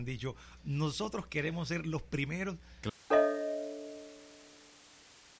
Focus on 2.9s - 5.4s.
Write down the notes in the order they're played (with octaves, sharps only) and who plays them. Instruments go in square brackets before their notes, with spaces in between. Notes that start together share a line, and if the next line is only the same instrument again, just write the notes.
[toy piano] D4 A4 C#5 D#5 E5